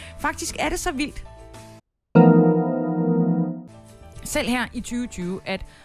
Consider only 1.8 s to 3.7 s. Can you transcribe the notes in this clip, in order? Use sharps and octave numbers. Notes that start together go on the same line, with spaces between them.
E3 F3 A3 B3 D#4 A#4